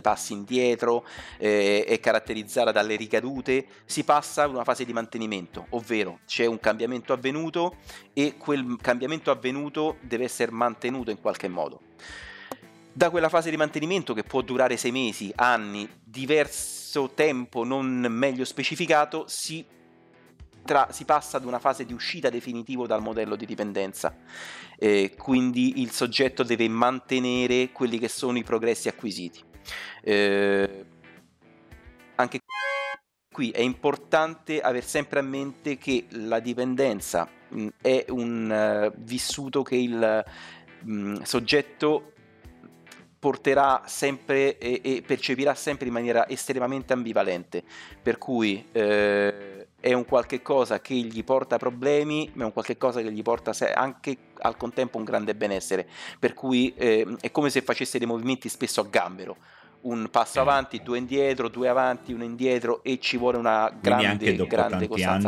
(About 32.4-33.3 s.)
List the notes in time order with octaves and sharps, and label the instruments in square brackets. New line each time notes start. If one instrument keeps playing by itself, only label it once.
[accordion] C6
G#5
G6
C#5